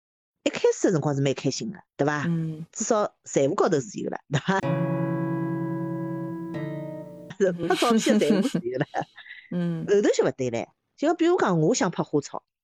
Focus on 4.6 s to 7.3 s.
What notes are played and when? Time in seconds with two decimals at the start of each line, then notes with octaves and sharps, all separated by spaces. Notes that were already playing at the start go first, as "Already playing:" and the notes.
4.63 B1 C#3 E3 F3 E4
6.54 D3 D#4 B6